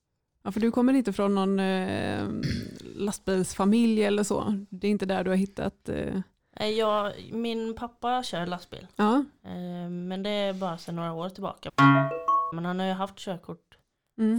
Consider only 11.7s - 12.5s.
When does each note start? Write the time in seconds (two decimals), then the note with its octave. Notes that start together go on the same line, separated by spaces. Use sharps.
11.78 C#3 C#6
11.95 E5
12.11 B4
12.28 C#6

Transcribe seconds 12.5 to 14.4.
Men han har ju haft körkort Mm.